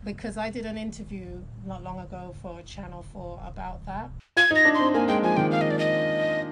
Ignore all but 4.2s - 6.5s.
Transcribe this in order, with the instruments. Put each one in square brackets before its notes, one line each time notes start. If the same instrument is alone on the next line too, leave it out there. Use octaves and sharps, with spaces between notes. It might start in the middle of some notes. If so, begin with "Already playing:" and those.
[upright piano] F4 [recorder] G#6
[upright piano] D#4
[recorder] A#6
[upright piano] D4
[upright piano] C4 [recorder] C6
[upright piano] A#3 [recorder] G#5
[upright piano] G#3 [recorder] G5
[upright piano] F3 [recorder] G#5
[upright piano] D#3 [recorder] G5
[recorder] F5
D#5
D5
D#5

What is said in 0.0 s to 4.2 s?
Because I did an interview not long ago for Channel 4 about that.